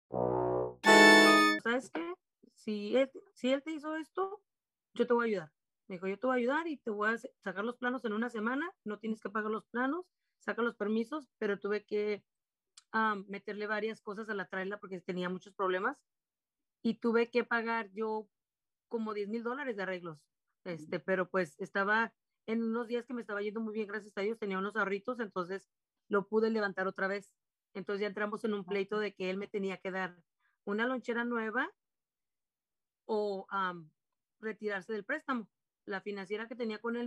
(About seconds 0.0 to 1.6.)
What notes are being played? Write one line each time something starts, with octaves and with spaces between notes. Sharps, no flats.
B1
E3 G#3 D#4 F#4 A4 A5 A6 C#7
D#6